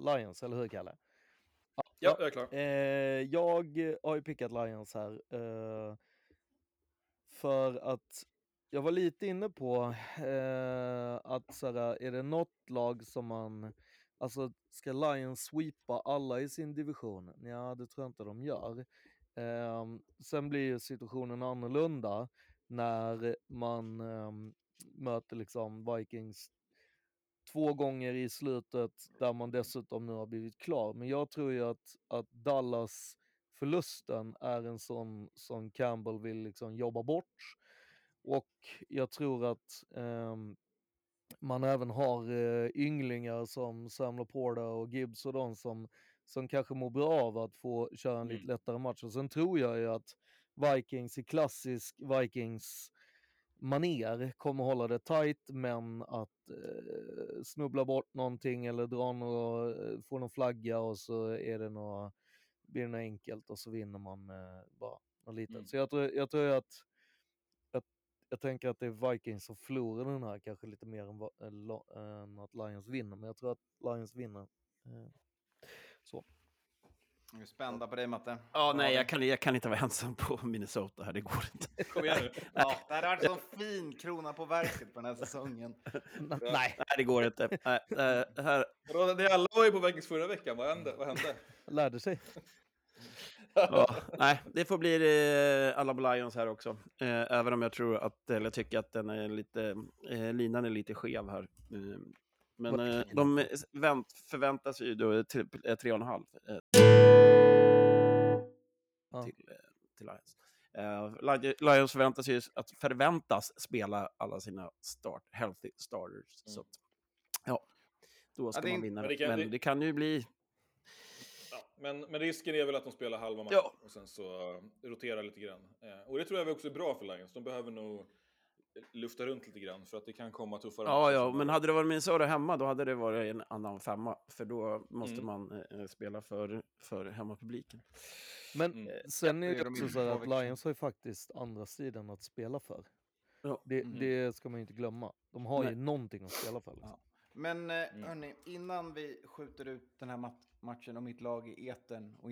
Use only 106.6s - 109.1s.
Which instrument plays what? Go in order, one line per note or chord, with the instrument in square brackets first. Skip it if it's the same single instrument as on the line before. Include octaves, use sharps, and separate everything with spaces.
[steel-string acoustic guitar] A2 D3 B3